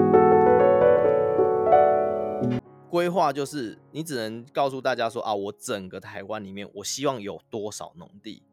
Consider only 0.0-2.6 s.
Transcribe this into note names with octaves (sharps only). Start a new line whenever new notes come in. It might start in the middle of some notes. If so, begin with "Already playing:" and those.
Already playing: G#2 E3 B3 F#4 G#4
F#4 A4
A4
B4
A4 C#5
B4 D5
B4
A4 C#5
F#4 A4
E5
D5 F#5
B2 G#3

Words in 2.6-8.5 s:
规划，就是你只能告诉大家说啊，我整个台湾里面，我希望有多少农地。